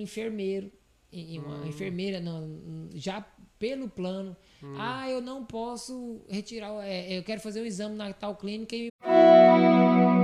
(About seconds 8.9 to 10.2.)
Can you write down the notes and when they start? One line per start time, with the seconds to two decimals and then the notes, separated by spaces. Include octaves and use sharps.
9.04 F#3 B3 E4 F#4
9.49 E4